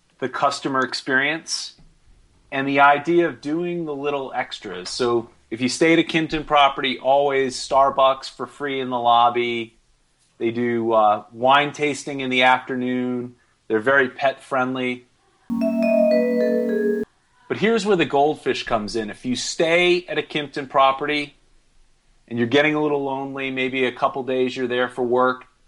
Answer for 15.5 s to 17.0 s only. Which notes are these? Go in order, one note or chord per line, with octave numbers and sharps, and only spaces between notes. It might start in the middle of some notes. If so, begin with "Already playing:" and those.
Already playing: G3 A#3 C#4
E5
D#5
B4
A4
G#4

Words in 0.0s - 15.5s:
the customer experience and the idea of doing the little extras. So if you stay at a Kimpton property, always Starbucks for free in the lobby. They do uh, wine tasting in the afternoon. They're very pet friendly.